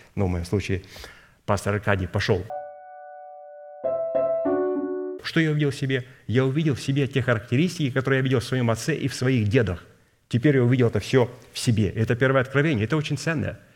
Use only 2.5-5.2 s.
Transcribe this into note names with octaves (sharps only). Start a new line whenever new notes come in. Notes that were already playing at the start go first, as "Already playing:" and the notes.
Already playing: D5 F#5
C5 E5
C5 E5
D4 F#4
D4 F#4